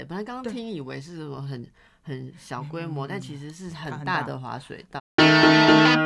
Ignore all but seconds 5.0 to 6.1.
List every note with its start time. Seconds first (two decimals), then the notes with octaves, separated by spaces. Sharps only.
5.18 D#3 A3
5.43 D#3
5.68 D#3
5.85 B3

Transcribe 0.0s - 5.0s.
本来刚刚听以为是什么很。很小规模，但其实是很大的滑水道。